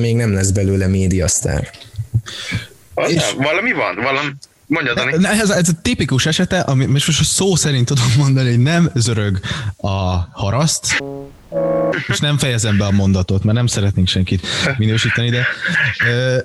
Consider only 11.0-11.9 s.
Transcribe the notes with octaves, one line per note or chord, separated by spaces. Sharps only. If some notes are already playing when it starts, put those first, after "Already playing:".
Already playing: C#3
E3 A#3 D#4 C#5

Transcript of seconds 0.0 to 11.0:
még nem lesz belőle médiasztár. Az és... valami van, valami, Mondja, Dani. Ez, ez a tipikus esete, ami most, most szó szerint tudom mondani, hogy nem zörög a haraszt,